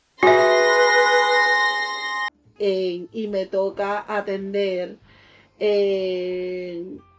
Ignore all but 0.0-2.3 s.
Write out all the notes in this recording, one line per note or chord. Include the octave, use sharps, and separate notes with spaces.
F#4 G#4 B4 E5 C6 A#6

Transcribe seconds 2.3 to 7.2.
y me toca atender en